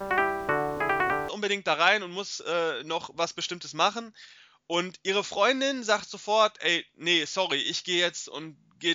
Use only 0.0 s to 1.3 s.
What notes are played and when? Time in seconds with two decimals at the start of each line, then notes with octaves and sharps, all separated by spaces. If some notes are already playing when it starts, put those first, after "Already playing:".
Already playing: G3
0.11 F#4
0.18 E4 G4
0.49 D3 F#4
0.80 E4 G#4
0.89 G4
1.00 F#4
1.10 D3 G4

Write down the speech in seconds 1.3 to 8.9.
unbedingt da rein und muss äh, noch was Bestimmtes machen. Und ihre Freundin sagt sofort, ey, nee, sorry, ich gehe jetzt und gehe